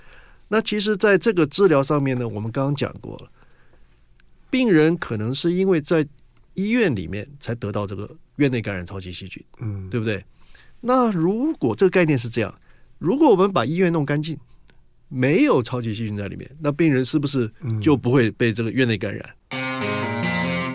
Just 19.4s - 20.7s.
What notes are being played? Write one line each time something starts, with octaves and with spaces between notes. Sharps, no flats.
C3
G#2 C3 G#3
A#2
F2 A#2 F3
C3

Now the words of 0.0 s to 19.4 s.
那其实，在这个治疗上面呢，我们刚刚讲过了，病人可能是因为在医院里面才得到这个院内感染超级细菌，嗯，对不对？那如果这个概念是这样，如果我们把医院弄干净，没有超级细菌在里面，那病人是不是就不会被这个院内感染？